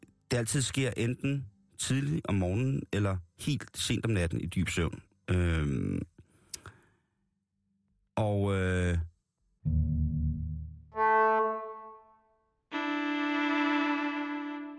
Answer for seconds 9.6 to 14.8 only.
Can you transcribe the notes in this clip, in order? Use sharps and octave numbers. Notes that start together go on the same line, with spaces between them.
D1 D#2
A3
D4 E4